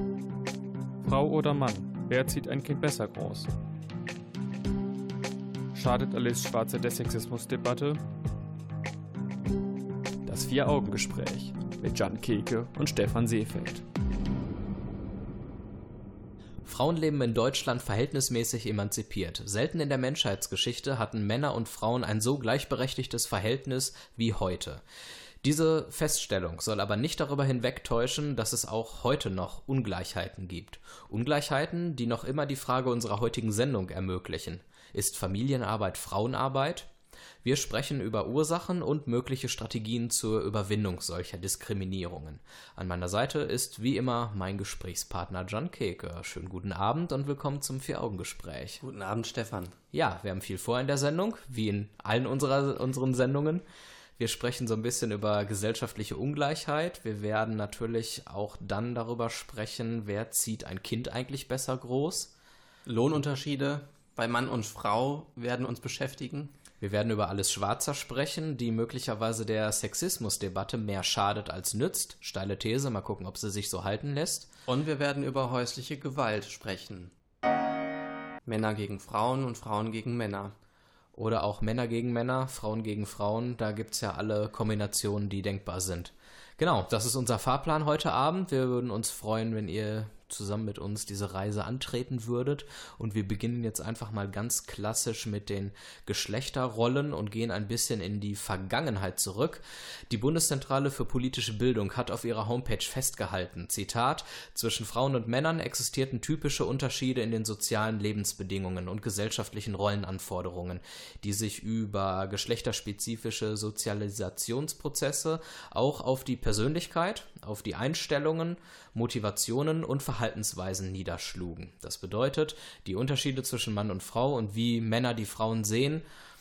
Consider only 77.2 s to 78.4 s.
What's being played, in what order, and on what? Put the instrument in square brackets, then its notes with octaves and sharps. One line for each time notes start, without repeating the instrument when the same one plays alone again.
[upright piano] D#3 A#3 C#4 D#5 F#5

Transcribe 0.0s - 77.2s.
Frau oder Mann, wer zieht ein Kind besser groß? Schadet Alice Schwarze der Sexismusdebatte? Vier-Augen-Gespräch mit Jan Keke und Stefan Seefeld. Frauen leben in Deutschland verhältnismäßig emanzipiert. Selten in der Menschheitsgeschichte hatten Männer und Frauen ein so gleichberechtigtes Verhältnis wie heute. Diese Feststellung soll aber nicht darüber hinwegtäuschen, dass es auch heute noch Ungleichheiten gibt. Ungleichheiten, die noch immer die Frage unserer heutigen Sendung ermöglichen. Ist Familienarbeit Frauenarbeit? Wir sprechen über Ursachen und mögliche Strategien zur Überwindung solcher Diskriminierungen. An meiner Seite ist wie immer mein Gesprächspartner John Keke. Schönen guten Abend und willkommen zum Vier-Augen-Gespräch. Guten Abend, Stefan. Ja, wir haben viel vor in der Sendung, wie in allen unserer, unseren Sendungen. Wir sprechen so ein bisschen über gesellschaftliche Ungleichheit. Wir werden natürlich auch dann darüber sprechen, wer zieht ein Kind eigentlich besser groß. Lohnunterschiede bei Mann und Frau werden uns beschäftigen. Wir werden über alles Schwarzer sprechen, die möglicherweise der Sexismusdebatte mehr schadet als nützt. Steile These, mal gucken, ob sie sich so halten lässt. Und wir werden über häusliche Gewalt sprechen.